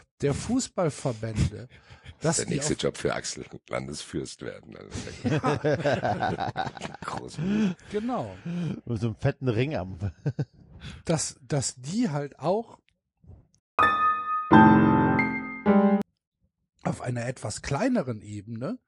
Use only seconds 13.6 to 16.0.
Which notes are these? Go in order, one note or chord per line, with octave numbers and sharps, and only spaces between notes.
D#6 A6
F1 A2 D#3 A5 G6
C7
G3 G#3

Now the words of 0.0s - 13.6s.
der Fußballverbände, dass Der die nächste Job für Axel Landesfürst werden. Also der groß. genau, Mit so einem fetten Ring am. dass, dass die halt auch